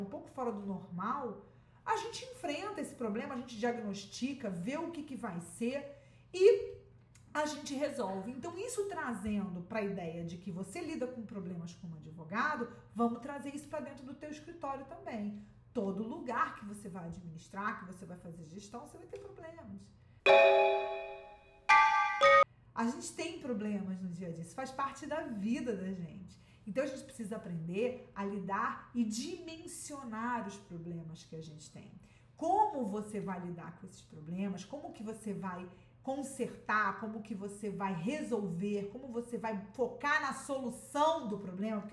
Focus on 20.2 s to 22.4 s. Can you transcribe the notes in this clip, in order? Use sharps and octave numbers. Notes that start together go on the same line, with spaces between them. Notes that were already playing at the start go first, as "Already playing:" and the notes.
G4 C#5 D#5 E5 G#5
G#5 A5 D6 G6 B6 C7
C#5 D#6 A#6 C#7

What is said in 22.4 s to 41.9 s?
A gente tem problemas no dia a dia, isso faz parte da vida da gente. Então a gente precisa aprender a lidar e dimensionar os problemas que a gente tem. Como você vai lidar com esses problemas? Como que você vai consertar, como que você vai resolver, como você vai focar na solução do problema, porque